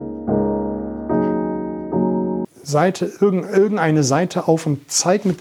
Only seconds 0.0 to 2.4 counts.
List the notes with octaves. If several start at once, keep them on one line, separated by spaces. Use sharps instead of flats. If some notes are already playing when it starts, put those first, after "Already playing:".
Already playing: C#2 C#3 A#3 D#4 A#4
C#2 C#3 A#3 D#4 A#4
D#2 C#3 F#3 D#4 G#4
D#2 C#3 F#3 D#4 G#4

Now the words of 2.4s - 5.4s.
Seite, irgendeine Seite auf und zeig mit